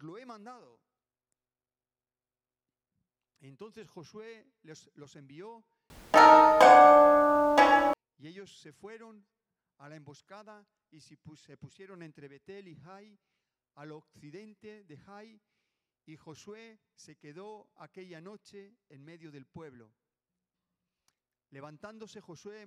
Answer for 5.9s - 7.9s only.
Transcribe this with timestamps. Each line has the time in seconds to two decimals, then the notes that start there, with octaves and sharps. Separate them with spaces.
6.14 D#3 A4 A#4 D#5
6.61 D4 C5 F#5 G#5
7.58 E3 C#4